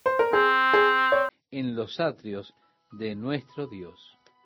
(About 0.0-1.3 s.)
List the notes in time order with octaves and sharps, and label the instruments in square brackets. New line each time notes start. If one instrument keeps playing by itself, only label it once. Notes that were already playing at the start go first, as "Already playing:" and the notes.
[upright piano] C5
A#4
[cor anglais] C4 [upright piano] G#4
[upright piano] G#4
C#5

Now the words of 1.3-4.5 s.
en los atrios de nuestro Dios,